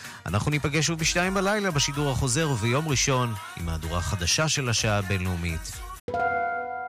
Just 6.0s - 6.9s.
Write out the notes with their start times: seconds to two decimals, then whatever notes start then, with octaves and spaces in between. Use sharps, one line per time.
6.08 B4
6.14 F5
6.20 F#5